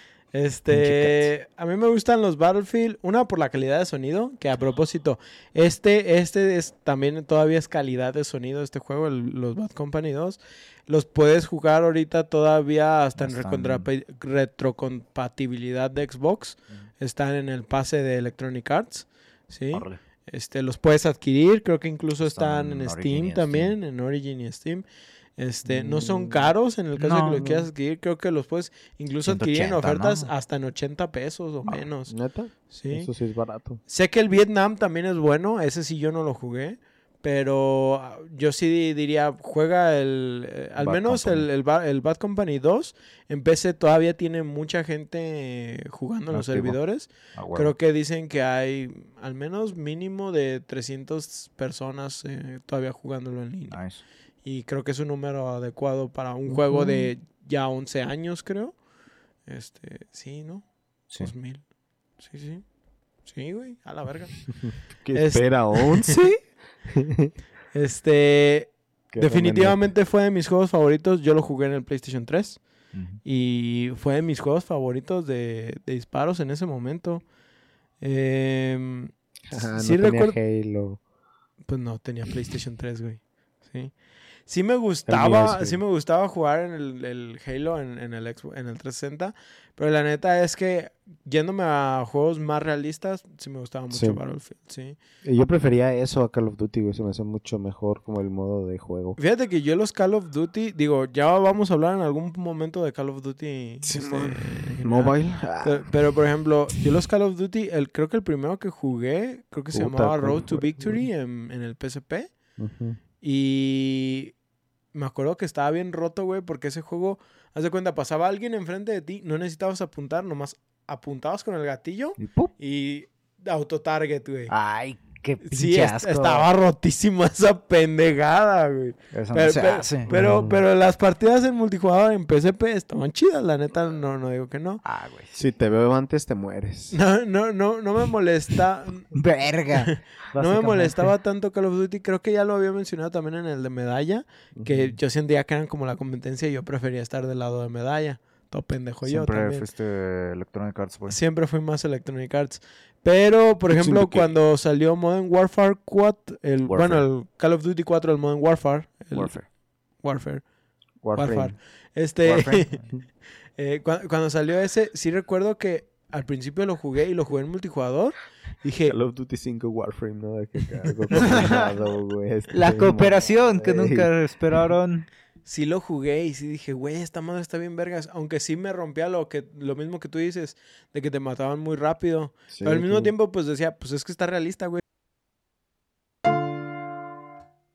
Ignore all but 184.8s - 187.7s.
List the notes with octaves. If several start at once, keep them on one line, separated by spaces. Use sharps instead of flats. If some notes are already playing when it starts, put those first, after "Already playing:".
D3 F4 F5